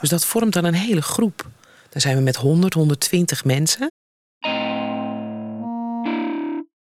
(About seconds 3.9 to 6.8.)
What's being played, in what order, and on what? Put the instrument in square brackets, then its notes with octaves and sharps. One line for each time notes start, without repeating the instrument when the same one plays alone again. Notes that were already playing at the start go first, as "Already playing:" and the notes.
[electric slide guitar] A2 D#5 A#5 [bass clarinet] C4
[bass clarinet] A#3
[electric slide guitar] D4 E4